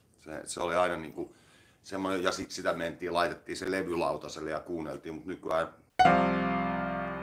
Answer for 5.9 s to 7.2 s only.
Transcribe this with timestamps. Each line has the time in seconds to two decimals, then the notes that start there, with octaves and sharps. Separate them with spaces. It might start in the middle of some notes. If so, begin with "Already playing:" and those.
5.99 F#5
6.05 C2 C3 F3 F5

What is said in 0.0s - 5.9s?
se, se oli aina niin kuin semmoinen, ja sitten sitä mentiin, laitettiin se levylautaselle ja kuunneltiin, mutta nykyään